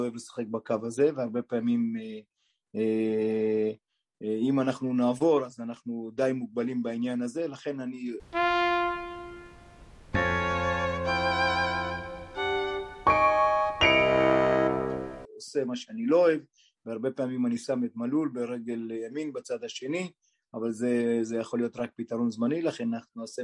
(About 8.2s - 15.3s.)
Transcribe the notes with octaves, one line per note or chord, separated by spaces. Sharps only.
F4
F2 C5 C#5 F5 G#5 A5
E4 F4 G5
D4 G4 F#5
D#5 G#5 C#6 D7
C2 E4 D#5 C#7 D7 F7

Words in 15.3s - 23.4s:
עושה מה שאני לא אוהב, והרבה פעמים אני שם את מלול ברגל ימין בצד השני, אבל זה, זה יכול להיות רק פתרון זמני, לכן אנחנו נעשה